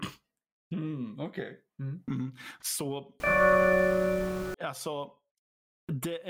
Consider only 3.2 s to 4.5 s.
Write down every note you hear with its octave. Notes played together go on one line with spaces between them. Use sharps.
F#3 D5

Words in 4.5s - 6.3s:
alltså, det